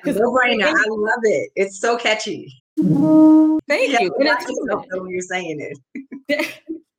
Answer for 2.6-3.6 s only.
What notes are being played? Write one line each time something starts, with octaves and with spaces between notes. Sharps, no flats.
D#4
F#3
D#3
C#4
D#4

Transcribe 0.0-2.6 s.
Because no brainer. I love it. It's so catchy.